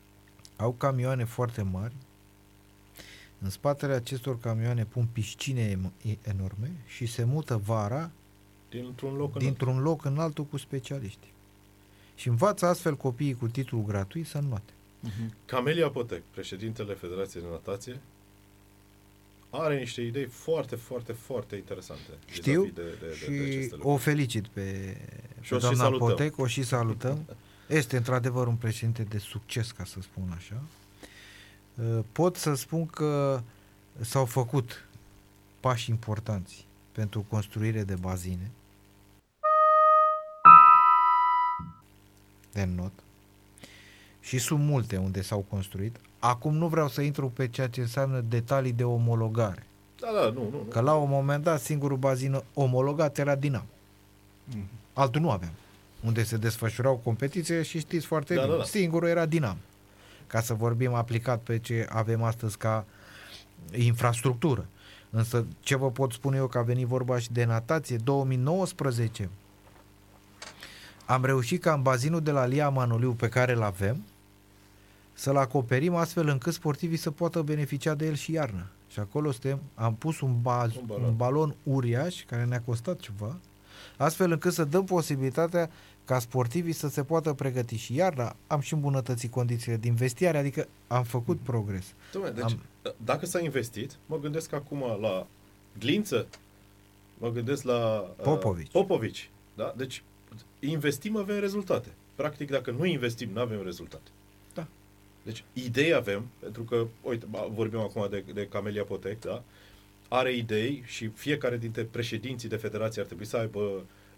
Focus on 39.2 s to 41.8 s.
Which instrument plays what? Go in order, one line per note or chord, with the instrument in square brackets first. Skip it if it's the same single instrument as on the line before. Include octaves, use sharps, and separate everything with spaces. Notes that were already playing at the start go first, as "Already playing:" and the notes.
[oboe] D#5
[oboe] B5 [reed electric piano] D#6 E6